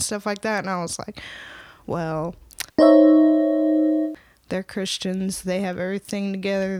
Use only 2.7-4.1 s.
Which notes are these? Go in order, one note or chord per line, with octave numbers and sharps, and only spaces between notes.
D#4 C5 C#5 E5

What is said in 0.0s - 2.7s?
stuff like that, and I was like, well.